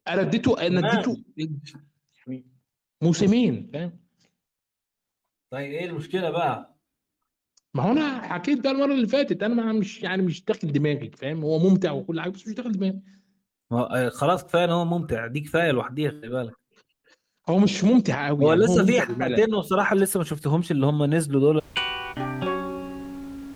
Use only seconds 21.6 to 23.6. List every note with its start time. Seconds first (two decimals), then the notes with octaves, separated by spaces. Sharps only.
21.77 F#4 G4 B4
22.17 C3 D4 G4
22.42 F#3 C#4 C#5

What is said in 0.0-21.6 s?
أنا اديته أنا. اديته يعني موسمين فاهم طيب إيه المشكلة بقى؟ ما هو أنا حكيت بقى المرة اللي فاتت أنا ما- مش يعني مش داخل دماغي فاهم هو ممتع وكل حاجة بس مش داخل دماغي آه، خلاص كفاية إن هو ممتع دي كفاية لوحديها خلي بالك هو مش ممتع قوي هو يعني لسه في. حلقتين وبصراحه لسه ما شفتهمش اللي هم نزلوا دول